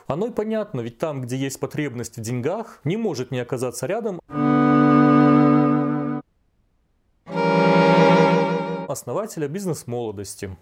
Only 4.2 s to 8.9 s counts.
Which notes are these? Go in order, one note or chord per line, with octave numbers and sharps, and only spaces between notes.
D3 B3
E3 F3 G3 C#4 A#4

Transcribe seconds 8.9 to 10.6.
основателя бизнес-молодости.